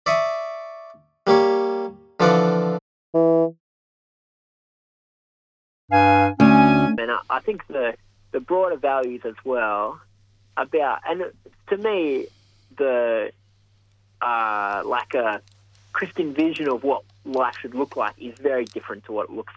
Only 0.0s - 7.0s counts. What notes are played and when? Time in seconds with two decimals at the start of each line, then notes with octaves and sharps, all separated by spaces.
0.06 D5 E5 C#6 D#6
1.27 G3 A#3 G4 C#5
2.20 D3 E3 F3 F4 D5 F#5
3.14 E3
5.92 G2 F5 G#5
6.40 D2 C#4 G#5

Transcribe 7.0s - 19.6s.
And I, I think the the broader values as well about and to me the uh, like a Christian vision of what life should look like is very different to what it looks